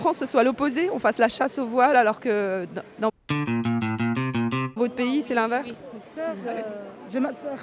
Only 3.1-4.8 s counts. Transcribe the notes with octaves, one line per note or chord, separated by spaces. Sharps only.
D3
A#2
A#2
A2
A#2
C3
A#2
C3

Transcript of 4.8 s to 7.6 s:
votre pays, c'est l'inverse? Oui. euh, J'ai ma soeur